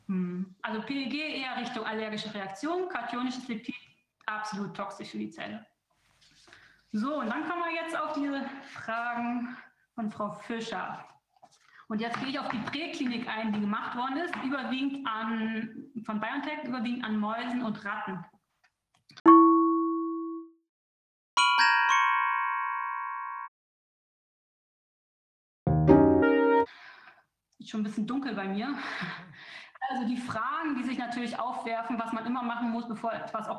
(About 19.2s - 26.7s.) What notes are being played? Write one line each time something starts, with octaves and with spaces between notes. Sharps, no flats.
E4 C#6
B5 C#6 F6 D7 D#7 F#7
A#5 G6 G#6 A#6 E7
C6 C#6 C#7
D#2
F#2 C#4 D#4 G4
A#4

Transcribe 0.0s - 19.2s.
Mhm. Also PEG eher Richtung allergische Reaktion, kationisches Lipid absolut toxisch für die Zelle. So, und dann kommen wir jetzt auf diese Fragen von Frau Fischer. Und jetzt gehe ich auf die Präklinik ein, die gemacht worden ist, überwiegend an, von BioNTech, überwiegend an Mäusen und Ratten